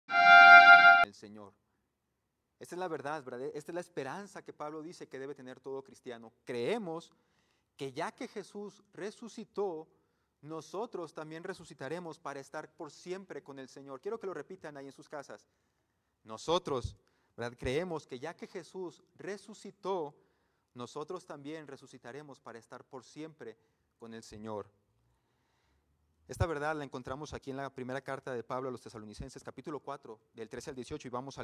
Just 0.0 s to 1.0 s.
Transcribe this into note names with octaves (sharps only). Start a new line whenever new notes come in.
F5 G5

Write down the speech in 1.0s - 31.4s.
el Señor. Esta es la verdad. Esta es la esperanza que Pablo dice que debe tener todo cristiano. Creemos que ya que Jesús resucitó, nosotros también resucitaremos para estar por siempre con el Señor. Quiero que lo repitan ahí en sus casas. Nosotros. Creemos que ya que Jesús resucitó, nosotros también resucitaremos para estar por siempre con el Señor. Esta verdad la encontramos aquí en la primera carta de Pablo a los tesalonicenses, capítulo 4, del 13 al 18, y vamos a